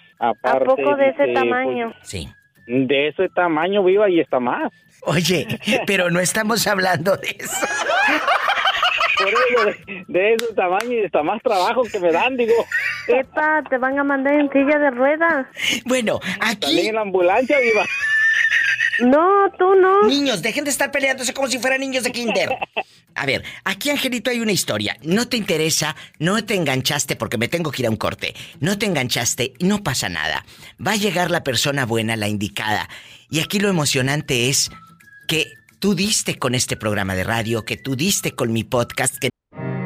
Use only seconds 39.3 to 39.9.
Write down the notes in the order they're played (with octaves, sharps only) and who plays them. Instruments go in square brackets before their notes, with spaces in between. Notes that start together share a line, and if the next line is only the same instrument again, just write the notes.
[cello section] C3 D#3 F#3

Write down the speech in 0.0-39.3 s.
¿A poco de ese dice, tamaño? Sí. pues, de ese tamaño, viva, y está más. Oye, pero no estamos hablando de eso. Por eso, de, de ese tamaño y está más trabajo que me dan, digo. Epa, te van a mandar en silla de ruedas. Bueno, aquí... También en la ambulancia, viva. No, tú no. Niños, dejen de estar peleándose como si fueran niños de kinder. A ver, aquí Angelito hay una historia. No te interesa, no te enganchaste porque me tengo que ir a un corte. No te enganchaste y no pasa nada. Va a llegar la persona buena, la indicada. Y aquí lo emocionante es que tú diste con este programa de radio, que tú diste con mi podcast, que